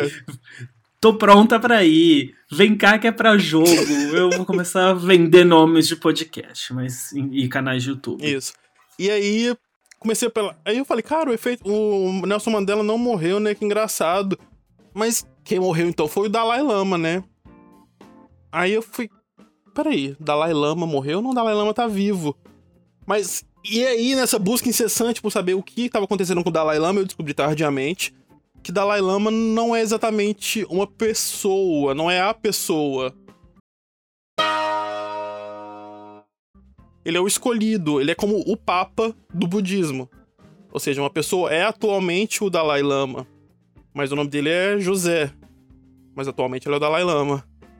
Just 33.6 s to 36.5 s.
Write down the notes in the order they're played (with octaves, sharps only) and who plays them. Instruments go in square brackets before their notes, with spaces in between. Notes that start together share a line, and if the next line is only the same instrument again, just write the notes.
[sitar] G#2 D#5